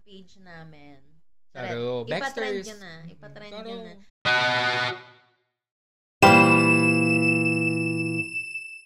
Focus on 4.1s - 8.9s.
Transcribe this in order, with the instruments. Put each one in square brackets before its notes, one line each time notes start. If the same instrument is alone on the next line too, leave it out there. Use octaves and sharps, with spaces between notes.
[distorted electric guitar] F#4 D#5
[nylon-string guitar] A#2 E3 [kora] G3 C5 F5 [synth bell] E7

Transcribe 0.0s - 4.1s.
page namin. Taro. Ipatrend nyo na. Ipatrend Taro. nyo na.